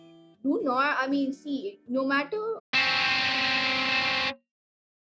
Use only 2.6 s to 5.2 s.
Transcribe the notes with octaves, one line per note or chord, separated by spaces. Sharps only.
C4 C#4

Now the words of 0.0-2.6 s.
do not i mean see no matter